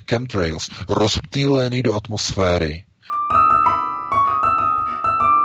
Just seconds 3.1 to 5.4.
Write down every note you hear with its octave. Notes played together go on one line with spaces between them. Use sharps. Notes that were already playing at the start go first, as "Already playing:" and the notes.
Already playing: D6
D#6
E6
E6
B5
C#6
D#6
E6
D#6
E6
D6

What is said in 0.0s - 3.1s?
chemtrails, rozptýlený do atmosféry,